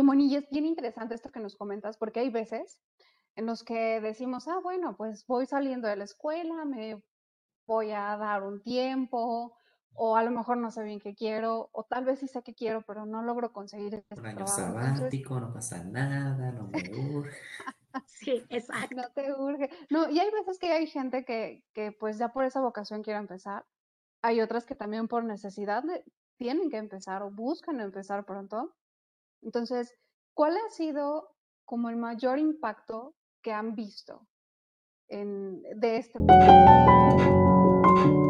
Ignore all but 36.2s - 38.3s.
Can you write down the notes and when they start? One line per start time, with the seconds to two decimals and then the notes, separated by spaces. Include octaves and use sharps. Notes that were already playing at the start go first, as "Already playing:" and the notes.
Already playing: E1
36.29 F#3 F#5
36.48 F#3 G5
36.67 B2 A5
36.86 F#3 B5
37.07 F#1
37.26 F#2
37.46 F#2
37.64 F#3
37.84 F#3 C6
38.04 D3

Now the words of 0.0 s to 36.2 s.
Moni, es bien interesante esto que nos comentas, porque hay veces en los que decimos, ah, bueno, pues voy saliendo de la escuela, me voy a dar un tiempo, o a lo mejor no sé bien qué quiero, o tal vez sí sé qué quiero, pero no logro conseguir este Un año sabático, no pasa nada, no me urge. sí, exacto. No te urge. No, y hay veces que hay gente que, que pues ya por esa vocación quiere empezar. Hay otras que también por necesidad tienen que empezar o buscan empezar pronto. Entonces, ¿cuál ha sido como el mayor impacto que han visto en, de este